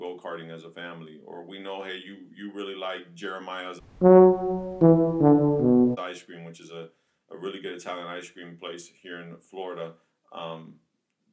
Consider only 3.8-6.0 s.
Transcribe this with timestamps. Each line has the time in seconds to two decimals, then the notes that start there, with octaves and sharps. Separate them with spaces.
4.02 F#3
4.81 E3
5.21 D3
5.60 B2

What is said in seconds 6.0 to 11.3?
ice cream, which is a, a really good Italian ice cream place here in Florida. Um,